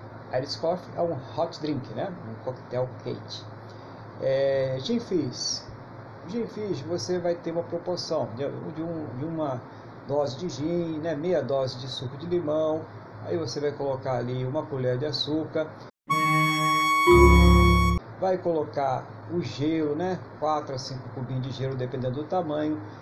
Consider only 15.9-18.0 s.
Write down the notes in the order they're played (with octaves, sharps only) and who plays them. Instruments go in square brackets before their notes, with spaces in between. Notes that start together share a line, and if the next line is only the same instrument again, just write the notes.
[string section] D#3 [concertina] C#6
[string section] C#2 G#2 F3 [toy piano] F4 D#6